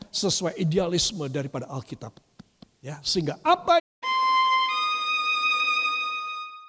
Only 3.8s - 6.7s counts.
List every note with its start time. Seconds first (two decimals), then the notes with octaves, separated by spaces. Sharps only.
4.04 C6
4.71 D#6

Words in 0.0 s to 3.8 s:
sesuai idealisme daripada Alkitab. Ya, sehingga apa